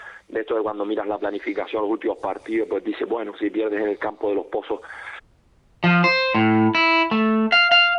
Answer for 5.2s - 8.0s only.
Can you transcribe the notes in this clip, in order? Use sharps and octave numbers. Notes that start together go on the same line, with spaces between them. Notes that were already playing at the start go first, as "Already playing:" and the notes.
F3
C5
A2
E4
A3
F5
F5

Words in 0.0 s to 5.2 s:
De esto de cuando miras la planificación, los últimos partidos, pues dice, bueno, si pierdes en el campo de los pozos,